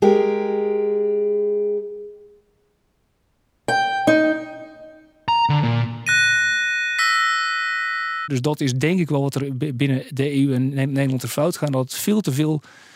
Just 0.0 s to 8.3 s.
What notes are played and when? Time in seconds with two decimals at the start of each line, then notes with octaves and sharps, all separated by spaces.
0.02 G#3 G4 G#4 A#4
3.68 G5
4.07 D#4
5.28 A#5
5.49 D3
5.63 A#2
6.07 F#6 A#6 D#7
6.99 E6 A#6 B6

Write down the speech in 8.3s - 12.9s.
Dus dat is denk ik wel wat er binnen de EU en Ne- Nederland er fout gaat. Dat veel te veel